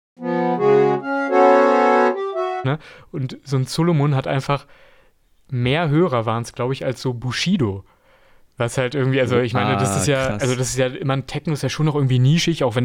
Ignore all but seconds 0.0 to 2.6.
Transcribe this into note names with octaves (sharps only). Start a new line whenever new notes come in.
F3 B3
C#3 G#3 F#4 G#4
C#4 F5
B3 C#4 F#4 A4 C5 C#5
G4
F#4 E5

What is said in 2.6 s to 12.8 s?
Ne? Und so ein Solomon hat einfach mehr Hörer waren es, glaube ich, als so Bushido. Was halt irgendwie, also ich meine, ah, das ist ja, krass. also das ist ja immer ein Techno ist ja schon noch irgendwie nischig, auch wenn